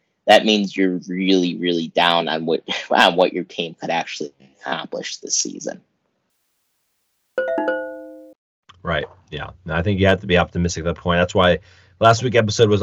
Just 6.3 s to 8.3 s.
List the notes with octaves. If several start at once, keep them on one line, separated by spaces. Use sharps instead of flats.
C5
E5
D#4
C5